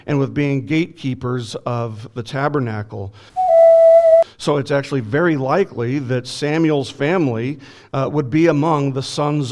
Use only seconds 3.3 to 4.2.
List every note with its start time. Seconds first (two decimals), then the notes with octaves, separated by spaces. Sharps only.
3.37 F#5
3.49 E5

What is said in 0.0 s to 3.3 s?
and with being gatekeepers of the tabernacle.